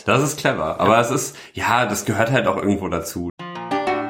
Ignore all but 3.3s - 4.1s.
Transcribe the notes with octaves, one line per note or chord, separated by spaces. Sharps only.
F3
A#2
D4 G4
A2 F#4